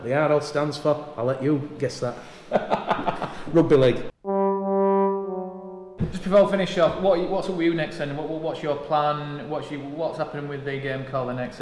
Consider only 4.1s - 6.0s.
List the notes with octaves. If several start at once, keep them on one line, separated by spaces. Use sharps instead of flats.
G3
G3
F#3